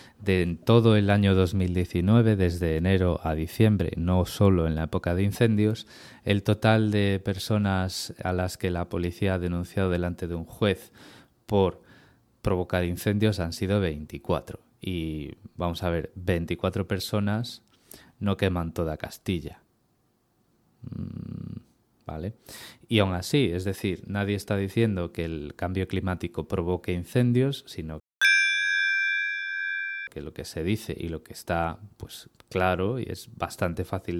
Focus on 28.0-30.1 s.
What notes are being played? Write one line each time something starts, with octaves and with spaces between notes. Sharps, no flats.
G6 G#6 D7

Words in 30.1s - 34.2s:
que lo que se dice y lo que está pues claro y es bastante fácil